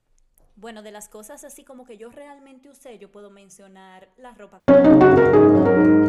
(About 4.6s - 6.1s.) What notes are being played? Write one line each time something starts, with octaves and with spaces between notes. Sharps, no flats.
F#3 C#4
D#4
C#3
F#4
F#2
A#4
G#2 G#4
F#3
A#4
G#2